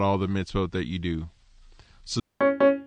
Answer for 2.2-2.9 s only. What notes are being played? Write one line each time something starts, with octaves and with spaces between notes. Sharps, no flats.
C#4
C#4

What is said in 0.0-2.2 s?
all the mitzvot that you do. So